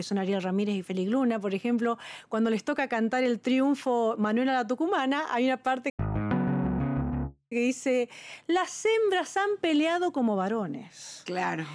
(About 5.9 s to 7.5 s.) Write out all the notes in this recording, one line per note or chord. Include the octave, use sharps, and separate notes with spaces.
G#1
G#2
C#3 F#3 B3
C#3
C#2
C#3
C#2
C#2